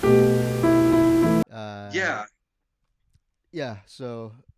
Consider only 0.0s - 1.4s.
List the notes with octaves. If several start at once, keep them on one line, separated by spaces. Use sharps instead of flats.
B2 A3 G4
E4
E4
E3 A3 E4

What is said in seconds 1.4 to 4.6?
Uh, Yeah. yeah. So